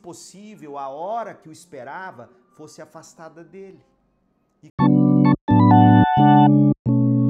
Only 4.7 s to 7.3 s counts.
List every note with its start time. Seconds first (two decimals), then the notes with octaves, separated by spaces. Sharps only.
4.79 C#3 F#3 B3 D4 A5 C#6
5.25 A5 C#6
5.48 A2 F#3 B3 D4 A5
5.59 B5
5.70 F#5 A5
6.17 C#3 G#3 D4
6.86 B2 A3 C#4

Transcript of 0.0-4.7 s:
possível, a hora que o esperava fosse afastada dele. E